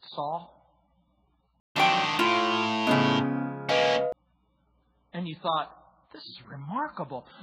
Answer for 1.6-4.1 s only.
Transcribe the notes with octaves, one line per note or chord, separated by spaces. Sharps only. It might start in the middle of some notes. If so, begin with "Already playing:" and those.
F2 D#3 F#3 D4 G5
A2 F4 F5
C#3 F3 G#3 B3 C#4
A#3 C#4 B4 D#5 F5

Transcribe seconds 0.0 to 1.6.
Saul?